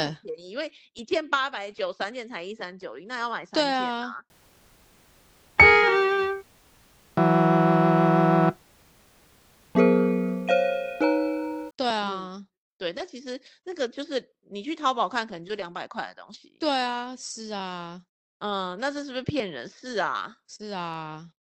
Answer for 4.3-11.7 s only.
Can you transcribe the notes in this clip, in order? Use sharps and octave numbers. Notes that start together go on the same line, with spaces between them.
G#4 A#4 C#7
G4
E3 F#3
F#3 B3 G#4 A#4 C5
C5 C#5 F5 D#7
D#4 B4 C#5 A#5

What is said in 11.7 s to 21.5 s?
对啊，嗯、对，但其实那个就是你去淘宝看，可能就两百块的东西。对啊，是啊，嗯，那这是不是骗人？是啊，是啊。